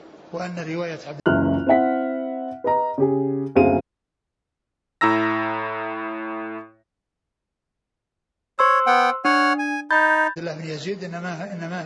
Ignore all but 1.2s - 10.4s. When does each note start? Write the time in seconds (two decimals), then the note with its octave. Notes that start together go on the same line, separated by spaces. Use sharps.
1.26 F#1 C#2 E3 E5 F6 F#6
1.67 C4 E4 E5 F#5 B6
2.64 B4 D#5 A#5
2.98 C#3 G4 G#4
3.55 F#1 D2 C4 G#4 F5 D#7
5.01 A2 E4 A#5 E6 A#6
8.59 C5 C#5 C6 E6
8.87 B3 F#5 G5
9.25 D4 C#5 F#5 F6
9.59 G#5
9.91 D#4 B5 G6 A6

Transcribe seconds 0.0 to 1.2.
وأن رواية عبد